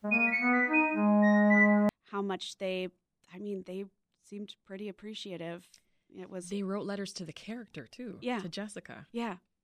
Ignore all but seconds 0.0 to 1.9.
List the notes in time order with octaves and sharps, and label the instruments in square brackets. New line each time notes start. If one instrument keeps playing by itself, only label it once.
[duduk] G#3
[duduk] A#3 [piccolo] D#7
[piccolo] B6
C#7
[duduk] B3
[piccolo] B6
[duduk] D#4
[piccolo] D#7
[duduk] G#3
[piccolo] A#6
B6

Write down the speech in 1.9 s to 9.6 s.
how much they, I mean, they seemed pretty appreciative. It was they wrote letters to the character too Yeah. to jessica Yeah.